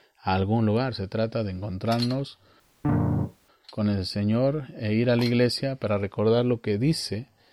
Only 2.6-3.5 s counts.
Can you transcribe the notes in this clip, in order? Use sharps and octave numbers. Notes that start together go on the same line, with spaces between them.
F#2 A#2 D3